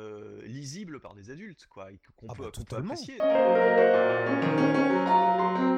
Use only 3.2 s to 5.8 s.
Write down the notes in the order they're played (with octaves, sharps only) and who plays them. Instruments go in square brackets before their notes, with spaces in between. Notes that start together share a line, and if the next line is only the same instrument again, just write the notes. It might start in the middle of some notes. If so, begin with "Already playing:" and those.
Already playing: [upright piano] C#4 [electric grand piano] D#5
[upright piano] A#3
[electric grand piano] C5
[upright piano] F#3
[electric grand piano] A#4
[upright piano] A#3
[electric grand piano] A#4
[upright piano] F#4 [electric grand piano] C5
[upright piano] A#2
A#2
C#4
D#3
C#4
C#4
F#3
[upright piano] F4 [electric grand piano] A#5
[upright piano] F#3
[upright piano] F#3 [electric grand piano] C6
[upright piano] C4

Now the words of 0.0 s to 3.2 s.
lisibles par des adultes quoi, et qu'on Ah peut, bah, qu'on peut apprécier.